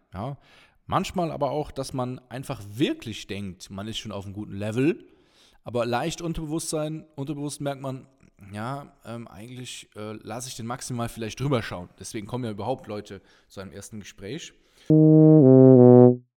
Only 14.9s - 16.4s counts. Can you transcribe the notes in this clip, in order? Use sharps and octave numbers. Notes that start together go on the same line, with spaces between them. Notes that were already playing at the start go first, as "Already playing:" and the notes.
Already playing: D#3
C3
B2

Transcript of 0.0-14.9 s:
Ja. Manchmal aber auch, dass man einfach wirklich denkt, man ist schon auf einem guten Level, aber leicht Unterbewusstsein, unterbewusst merkt man, ja, ähm, eigentlich äh, lasse ich den maximal vielleicht drüber schauen. Deswegen kommen ja überhaupt Leute zu einem ersten Gespräch.